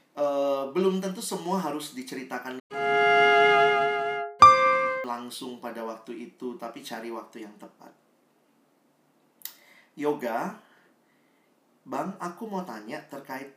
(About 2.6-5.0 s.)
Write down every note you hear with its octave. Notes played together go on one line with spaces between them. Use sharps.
G#4 F5
C5 D6